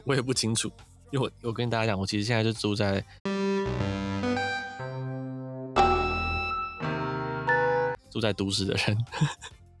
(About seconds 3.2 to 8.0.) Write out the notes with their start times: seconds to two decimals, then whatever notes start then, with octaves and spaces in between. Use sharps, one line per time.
3.25 G3
3.66 B1
3.80 G2
4.23 B3
4.36 G5
4.79 C3
5.76 E1 A#3 F#4 G5 E6
6.80 D#2 C3 D#3 A#4
7.47 B4 G#5 A#5 A6